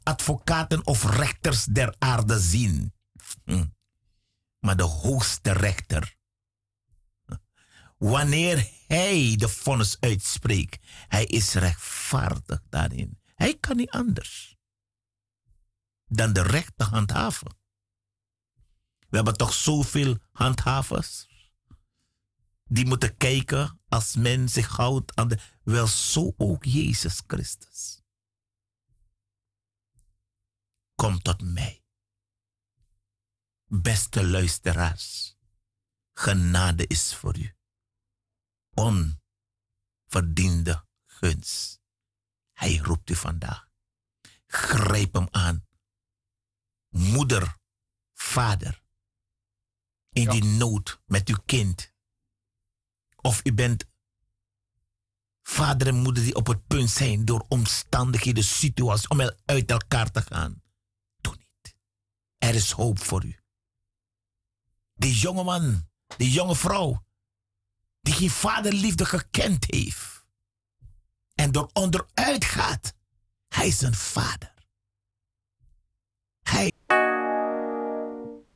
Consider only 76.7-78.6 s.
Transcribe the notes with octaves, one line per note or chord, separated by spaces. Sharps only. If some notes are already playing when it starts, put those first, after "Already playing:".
A#3 D4 F#4 A#4 D#5 G#5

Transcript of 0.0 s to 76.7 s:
advocaten of rechters der aarde zien. Hm. Maar de hoogste rechter Wanneer hij de vonnis uitspreekt, hij is rechtvaardig daarin. Hij kan niet anders dan de rechter handhaven. We hebben toch zoveel handhavers die moeten kijken als men zich houdt aan de. Wel, zo ook Jezus Christus. Kom tot mij. Beste luisteraars, genade is voor u onverdiende gunst. Hij roept u vandaag. Grijp hem aan. Moeder, vader, in die nood met uw kind. Of u bent vader en moeder die op het punt zijn door omstandigheden, situaties, om uit elkaar te gaan. Doe niet. Er is hoop voor u. Die jonge man, die jonge vrouw, die geen vaderliefde gekend heeft. En door onderuit gaat. Hij is een vader. Hij